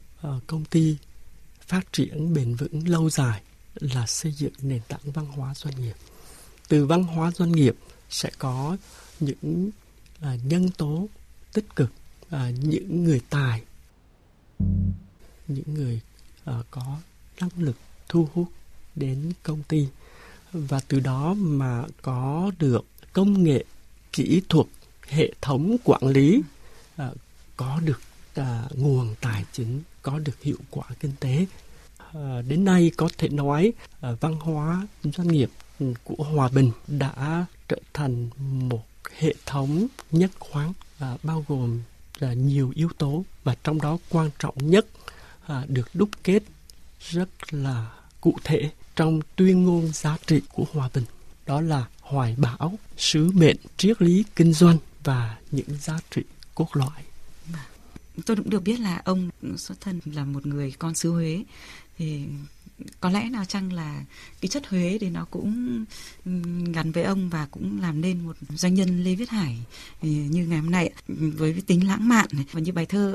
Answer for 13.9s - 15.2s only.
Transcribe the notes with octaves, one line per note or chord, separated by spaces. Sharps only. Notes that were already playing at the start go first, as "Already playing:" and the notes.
F#1 F#2 E3 G3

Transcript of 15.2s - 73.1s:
những người à, có năng lực thu hút đến công ty. Và từ đó mà có được công nghệ kỹ thuật hệ thống quản lý à, có được à, nguồn tài chính có được hiệu quả kinh tế. À, đến nay có thể nói à, văn hóa doanh nghiệp của hòa bình đã trở thành một hệ thống nhất quán à, bao gồm là nhiều yếu tố và trong đó quan trọng nhất à, được đúc kết rất là cụ thể trong tuyên ngôn giá trị của hòa bình. Đó là hoài bão sứ mệnh triết lý kinh doanh và những giá trị cốt lõi. Vâng. Tôi cũng được biết là ông xuất thân là một người con xứ Huế. Thì có lẽ nào chăng là cái chất Huế thì nó cũng gắn với ông và cũng làm nên một doanh nhân Lê Viết Hải ừ, như ngày hôm nay ừ, với cái tính lãng mạn và như bài thơ